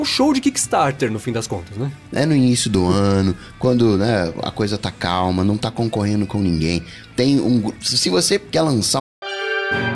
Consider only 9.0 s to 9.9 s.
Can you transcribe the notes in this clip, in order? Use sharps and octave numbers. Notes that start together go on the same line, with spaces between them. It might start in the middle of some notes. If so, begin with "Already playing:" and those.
G4 D5 G5 D6 F6
A4
F#2 A#2 C#3 F#3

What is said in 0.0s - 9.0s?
um show de Kickstarter, no fim das contas, né? É no início do ano, quando né, a coisa tá calma, não tá concorrendo com ninguém. Tem um. Se você quer lançar